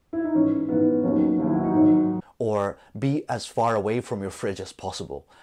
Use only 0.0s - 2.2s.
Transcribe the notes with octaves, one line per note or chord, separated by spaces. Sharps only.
E4
D#4
G#2 E3 C#4
G#2 E3 B3
D#2 D#3 F#3 C#4
D#2 D#3 F#3 D#4
E4
F#4
D#4
G#2 D#3 F#3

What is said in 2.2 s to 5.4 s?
or be as far away from your fridge as possible.